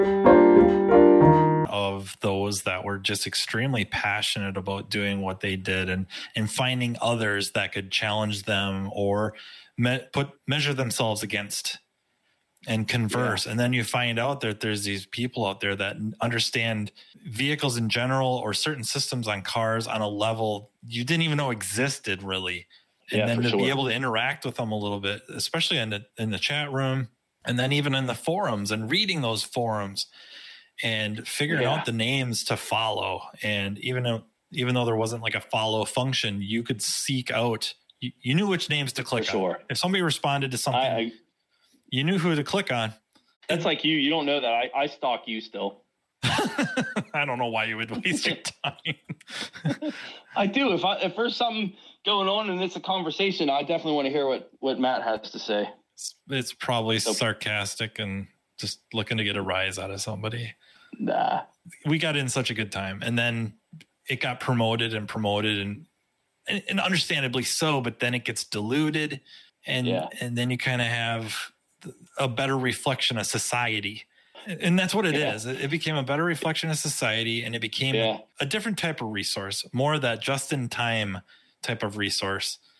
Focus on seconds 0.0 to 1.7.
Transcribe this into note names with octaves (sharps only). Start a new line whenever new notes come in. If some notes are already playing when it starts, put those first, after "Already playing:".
Already playing: G3
A#3 D4 F4 C5
G3
D4 F4 A#4
D#3